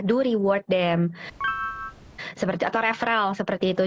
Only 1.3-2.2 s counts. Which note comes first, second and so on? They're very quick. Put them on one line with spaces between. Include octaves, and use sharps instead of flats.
C#6 G6 E6